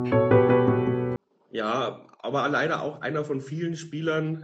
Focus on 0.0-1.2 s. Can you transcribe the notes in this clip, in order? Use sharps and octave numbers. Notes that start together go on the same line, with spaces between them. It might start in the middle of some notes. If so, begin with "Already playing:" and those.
Already playing: B2
B2 A4 C#5
B2 G4 B4
B2 G4 B4
B2
B2